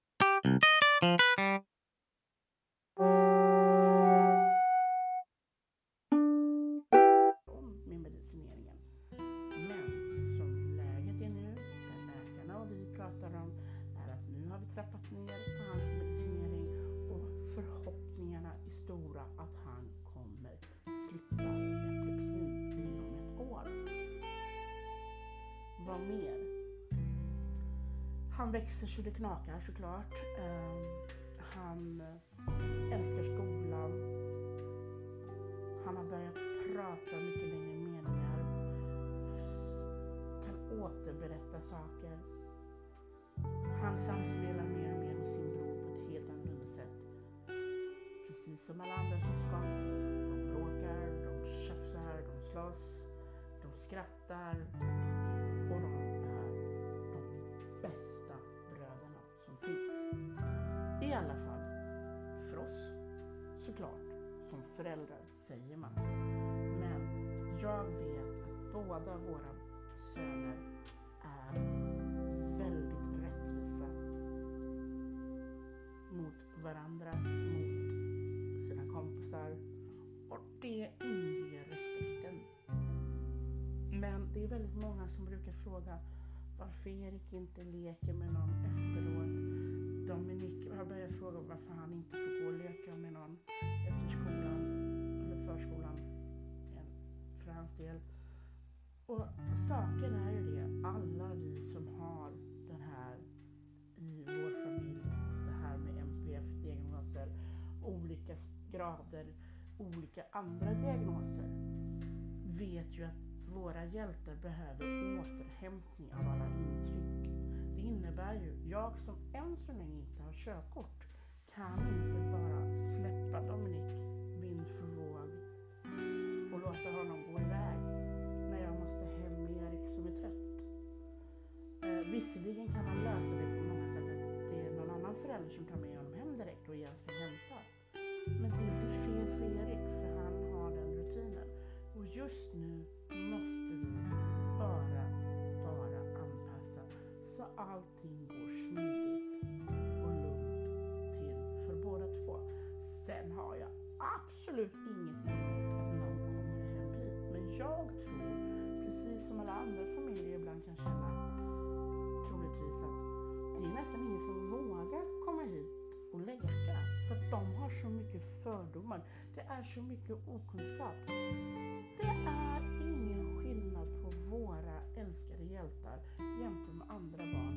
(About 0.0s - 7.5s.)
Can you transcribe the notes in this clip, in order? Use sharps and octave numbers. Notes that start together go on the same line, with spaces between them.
G4
C2
D#5
D5
F3
B4
G3
F#3 G4
F#5
D4
E4 G4 B4 G5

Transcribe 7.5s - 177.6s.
om med medicineringen. Men som läget är nu, där läkarna och vi pratar om, är att nu har vi trappat ner på hans medicinering förhoppningarna är stora att han kommer slippa epilepsin inom ett år. Vad mer? Han växer så det knakar såklart. Ehm, han älskar skolan. Han har börjat prata mycket längre meningar. Kan återberätta saker. Han samspelar Precis som alla andra syskon. De bråkar, de tjafsar, de slåss, de skrattar och de är de bästa bröderna som finns. I alla fall för oss, såklart. Som föräldrar säger man. Men jag vet att båda våra söner är väldigt rättvisa mot varandra, är indierespekten. respekten. Men det är väldigt många som brukar fråga varför Erik inte leker med någon efteråt. Dominik har börjat fråga varför han inte får gå och leka med någon efter skolan eller förskolan för hans del. Och saken är ju det, alla vi som har den här i vår familj, det här med MPF-diagnoser, olika grader, olika andra diagnoser, vet ju att våra hjältar behöver återhämtning av alla intryck. Det innebär ju, jag som än så länge inte har körkort kan inte bara släppa Dominik vind för våg och låta honom gå iväg när jag måste hem med Erik som är trött. Eh, visserligen kan man lösa det på många sätt att det är någon annan förälder som tar med honom hem direkt och igen ska hämta. Men det allting går smidigt och lugnt till för båda två. Sen har jag absolut ingenting emot att någon kommer hem hit. Men jag tror, precis som alla andra familjer ibland kan känna troligtvis att det är nästan ingen som vågar komma hit och leka. För att de har så mycket fördomar. Det är så mycket okunskap. Det är våra älskade hjältar jämfört med andra barn